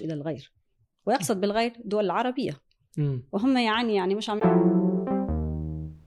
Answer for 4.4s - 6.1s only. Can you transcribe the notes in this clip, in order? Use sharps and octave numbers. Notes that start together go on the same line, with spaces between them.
F3 F#3 E4 F4 G4 A4
G3 C4
D#2